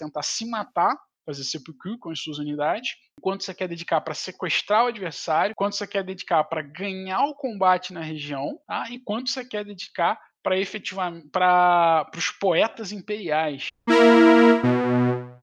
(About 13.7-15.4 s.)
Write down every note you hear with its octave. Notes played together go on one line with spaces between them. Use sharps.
A#3 E4 A#4
B2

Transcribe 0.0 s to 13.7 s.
tentar se matar, fazer seppuku com as suas unidades, quanto você quer dedicar para sequestrar o adversário, quanto você quer dedicar para ganhar o combate na região, tá? e quanto você quer dedicar para efetivamente para os poetas imperiais,